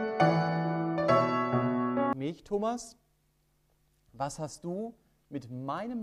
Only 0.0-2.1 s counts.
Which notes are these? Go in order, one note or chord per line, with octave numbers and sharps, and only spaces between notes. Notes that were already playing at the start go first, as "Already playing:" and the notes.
Already playing: A3 D5 E5 F#5
E3 D5 F#5
E4
D5
B2 C#5 E5
B2
C#4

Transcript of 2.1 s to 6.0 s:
mich, Thomas, was hast du mit meinem